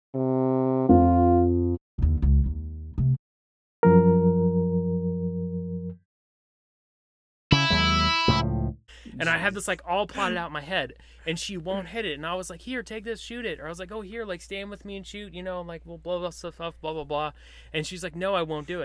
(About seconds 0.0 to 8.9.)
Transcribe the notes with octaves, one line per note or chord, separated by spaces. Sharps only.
C3
F2 F4
D#2 D3
C#2 G#3
D#2
C3 A3
F#2 F3 A#4
C#3 E4
D#2 F#3 G#3
C#2 A2 F3